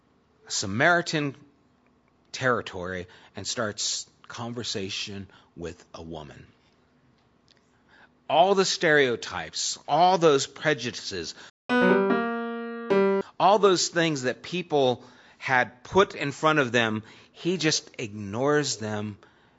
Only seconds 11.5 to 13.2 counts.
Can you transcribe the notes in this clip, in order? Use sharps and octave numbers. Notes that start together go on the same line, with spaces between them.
B3
F#3
G3
A#3
G3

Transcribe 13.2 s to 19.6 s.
all those things that people had put in front of them, he just ignores them